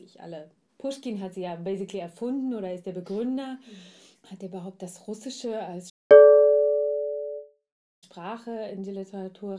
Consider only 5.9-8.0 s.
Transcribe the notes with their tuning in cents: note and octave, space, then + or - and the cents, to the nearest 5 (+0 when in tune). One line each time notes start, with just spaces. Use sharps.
A4 -35 D5 -15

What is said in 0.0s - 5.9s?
ich, alle. Pushkin hat sie ja basically erfunden oder ist der Begründer. Mhm hat er überhaupt das Russische als